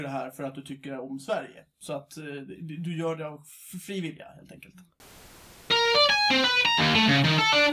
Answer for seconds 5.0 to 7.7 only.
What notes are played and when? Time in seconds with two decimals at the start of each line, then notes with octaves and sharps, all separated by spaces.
5.71 A#4
5.95 D5
6.10 G#5
6.31 C4
6.44 B4
6.65 A#5
6.77 D#2
6.95 A3
7.08 C#3
7.24 D#3
7.38 A4
7.52 D4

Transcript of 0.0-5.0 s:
det här för att du tycker om Sverige. Så att eh, du, gör det av fri vilja, helt enkelt.